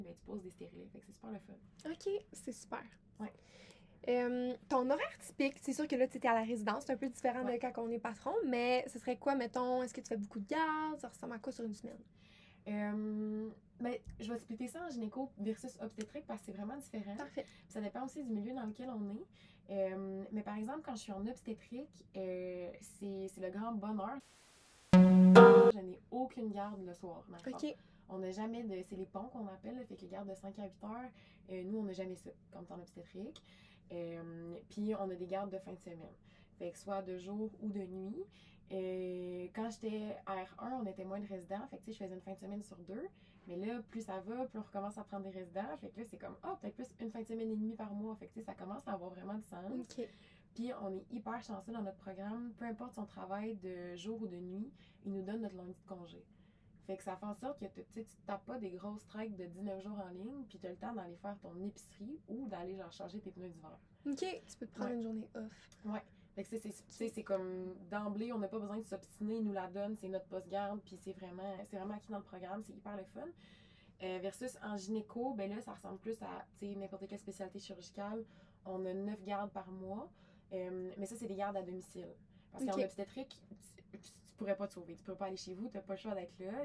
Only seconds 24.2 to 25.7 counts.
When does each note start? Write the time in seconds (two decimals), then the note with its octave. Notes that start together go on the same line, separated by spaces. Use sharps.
24.93 F#3
25.35 G3 A#3 B3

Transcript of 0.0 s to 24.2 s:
ben, tu poses des stérilés. Fait que c'est super le fun. OK, c'est super. Ouais. Euh, ton horaire typique, c'est sûr que là, tu étais à la résidence, c'est un peu différent Ouais. de quand on est patron, mais ce serait quoi, mettons, est-ce que tu fais beaucoup de garde? Ça ressemble à quoi sur une semaine? Euh, ben, je vais expliquer ça en gynéco versus obstétrique parce que c'est vraiment différent. Parfait. Puis Ça dépend aussi du milieu dans lequel on est. Euh, mais par exemple, quand je suis en obstétrique, euh, c'est le grand bonheur.